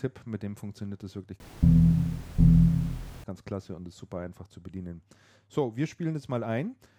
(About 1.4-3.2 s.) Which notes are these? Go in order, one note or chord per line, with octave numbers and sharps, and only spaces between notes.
E1 E2 C3
E1 E2 C3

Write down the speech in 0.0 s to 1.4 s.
Tipp. Mit dem funktioniert das wirklich